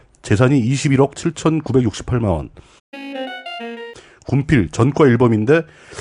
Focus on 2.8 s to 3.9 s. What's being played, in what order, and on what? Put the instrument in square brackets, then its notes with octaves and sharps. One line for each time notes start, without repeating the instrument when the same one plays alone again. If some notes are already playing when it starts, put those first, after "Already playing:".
[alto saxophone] C#4
C4
F#5
F5
A#3
A#4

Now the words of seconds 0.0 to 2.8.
재산이 21억 7,968만 원.